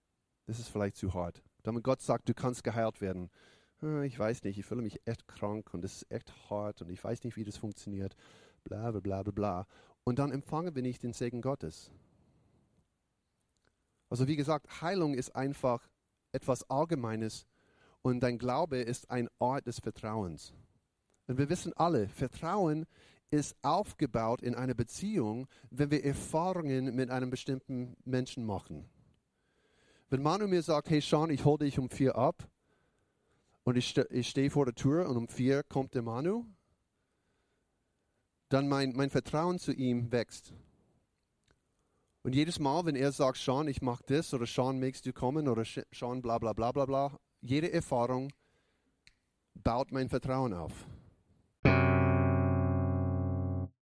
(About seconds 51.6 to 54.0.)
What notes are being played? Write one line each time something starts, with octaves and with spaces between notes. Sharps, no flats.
F#2 C3